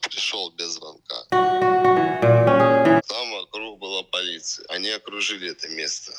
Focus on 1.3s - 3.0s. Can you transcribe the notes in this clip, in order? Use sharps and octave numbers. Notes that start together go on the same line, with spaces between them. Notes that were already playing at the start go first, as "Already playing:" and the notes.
F#4
F#4
F#4
E3
A#2
C#4
G#4
E3